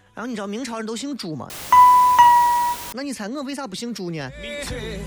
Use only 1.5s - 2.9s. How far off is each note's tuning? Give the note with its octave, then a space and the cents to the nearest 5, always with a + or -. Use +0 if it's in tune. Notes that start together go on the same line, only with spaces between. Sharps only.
B5 +10
B5 -45